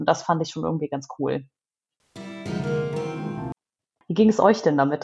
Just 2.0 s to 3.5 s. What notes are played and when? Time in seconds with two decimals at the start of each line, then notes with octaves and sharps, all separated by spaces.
2.16 G3 E4
2.46 F1 D3 F3 G#3 D#4
2.64 G#3 A#3
2.93 D#3 E3 F#3 C4
3.17 A#2 E3 G#3
3.37 C2 A#3 A5